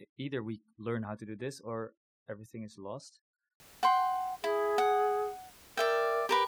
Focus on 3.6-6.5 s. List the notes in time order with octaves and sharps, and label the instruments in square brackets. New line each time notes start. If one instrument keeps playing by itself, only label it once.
[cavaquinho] F#5 G5 C6
[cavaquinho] E4 [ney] G#4
[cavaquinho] F#5
[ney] A#4 [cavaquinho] D5 E5 G5
[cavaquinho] G4 A#4 B4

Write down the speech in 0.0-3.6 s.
either we learn how to do this or everything is lost.